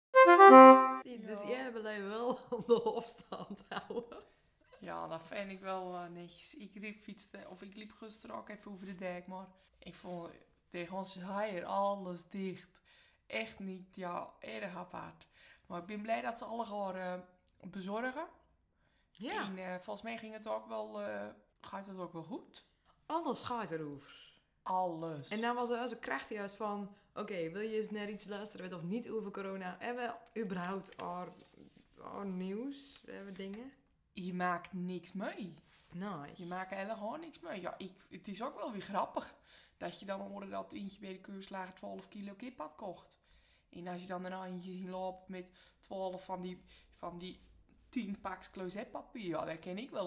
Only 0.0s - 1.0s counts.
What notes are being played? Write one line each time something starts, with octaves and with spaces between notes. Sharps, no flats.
C5
F4
G4
C4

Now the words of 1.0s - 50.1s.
Dus Ja. jij blijft wel op de afstand houden. Ja, dat vind ik wel eh, netjes. Ik liep, fietste, of ik liep gisteren ook even over de dijk, maar ik vond tegen ons hier alles dicht. Echt niet, ja, erg apart. Maar ik ben blij dat ze alle gaan eh, bezorgen. Ja, En eh, volgens mij ging het ook wel, gaat het ook wel goed. alles gaat erover. Alles. En dan was er onze kracht juist van... Oké, wil je eens naar iets luisteren of niet over corona? Hebben we überhaupt al, nieuws? Hebben we dingen? Je maakt niks mee. Nice. Je maakt helemaal gewoon niks mee. Ja, ik, het is ook wel weer grappig dat je dan hoorde dat eentje bij de keurslager 12 kilo kip had kocht. En als je dan daarna eentje zien lopen met 12 van die, van die 10 paks closetpapier, ja, daar ken ik wel